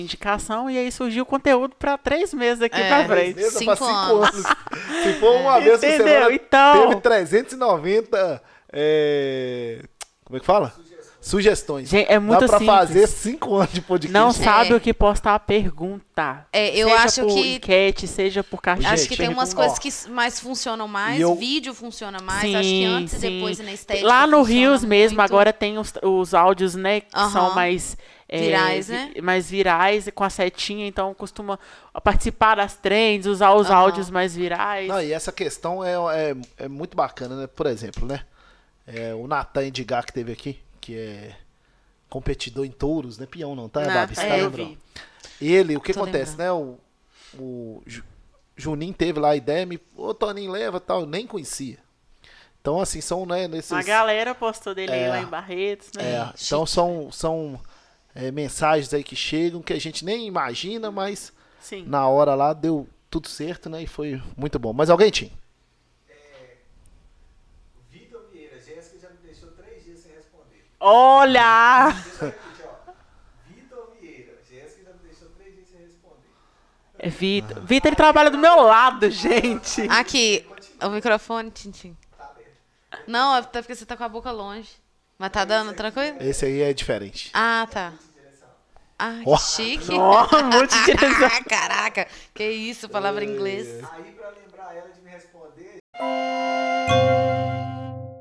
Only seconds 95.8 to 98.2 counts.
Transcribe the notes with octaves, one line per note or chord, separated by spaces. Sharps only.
C4 E5 F5 B5
G2 B2 C5 C#6 D#7